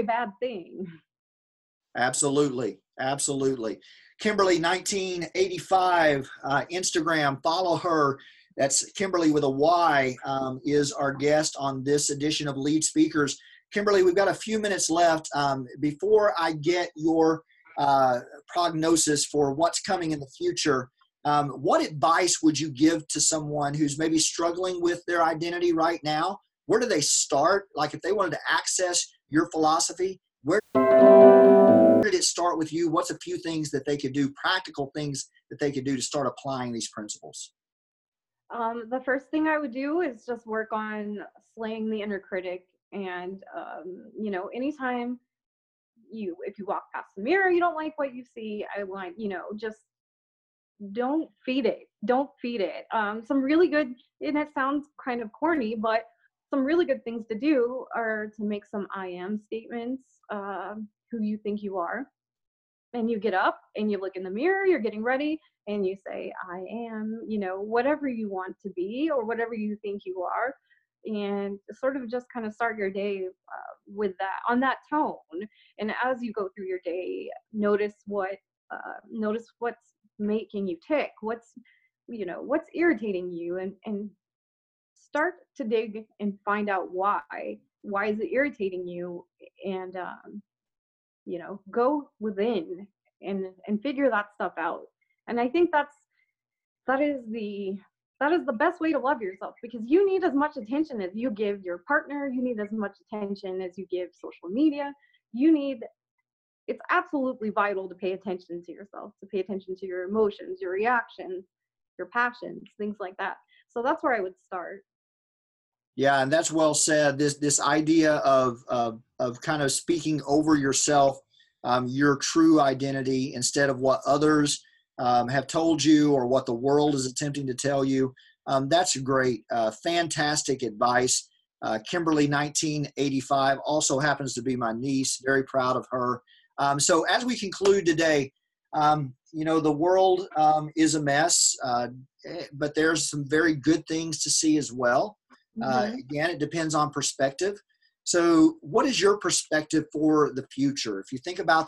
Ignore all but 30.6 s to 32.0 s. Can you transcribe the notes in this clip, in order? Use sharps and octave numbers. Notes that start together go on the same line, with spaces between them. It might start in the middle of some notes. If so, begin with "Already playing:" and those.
C3 C5 E5
D5 F#5
G3 B3
E5 G5
C3 D5 F#5
G3 B3
A2